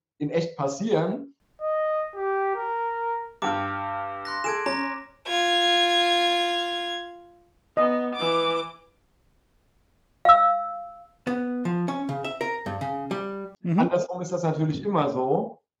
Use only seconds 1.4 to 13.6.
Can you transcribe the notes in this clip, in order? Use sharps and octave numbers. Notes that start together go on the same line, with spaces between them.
D#5
G4
A#4
G2 G5 D6 F6
C6 F#6 A#6
G#4 A4 G#6 D7 E7
C#4 A#5 A#6
F4 G#6
B3 D#5
E3 D6
F5 E6
B3
F3
C#4
C#3
E5
A#4
G2
C#3
G3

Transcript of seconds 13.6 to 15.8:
Mhm. Andersrum ist das natürlich immer so.